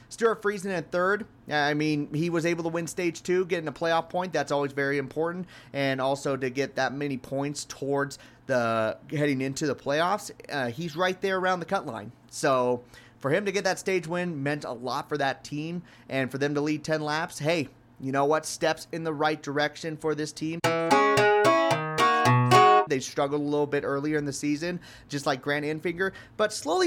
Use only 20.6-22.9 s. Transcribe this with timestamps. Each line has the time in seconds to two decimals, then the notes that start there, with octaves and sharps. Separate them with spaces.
20.64 E3
20.91 G#3 C#4
21.17 G#3
21.45 C#4 E4
21.71 D#3
21.98 A#3 D#4 F#4
22.25 B2
22.51 G#3 D#4 F#4